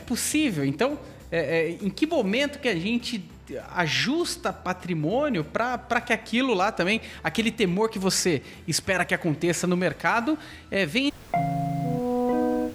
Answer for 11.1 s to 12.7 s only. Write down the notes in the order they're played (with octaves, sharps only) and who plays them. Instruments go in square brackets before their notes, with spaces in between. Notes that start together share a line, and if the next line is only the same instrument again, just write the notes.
[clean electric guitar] C#3 E3 F5
[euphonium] B3
[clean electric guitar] D#4 B4